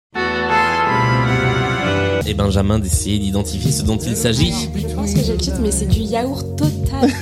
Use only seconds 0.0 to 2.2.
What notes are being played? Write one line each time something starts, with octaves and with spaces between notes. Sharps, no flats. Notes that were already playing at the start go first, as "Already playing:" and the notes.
E2 A3 B3 F#4 F#5 A5
E3 F4 G#4 A4 C6
C#2 B2 G3 A3 C4 E4 F4 B5
F#2 C3 F#5
F#2 E3 F3 D4 G4 B4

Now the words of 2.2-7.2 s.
et Benjamin, d'essayer d'identifier ce dont il s'agit. Je pense que j'ai le titre, mais c'est du yaourt total.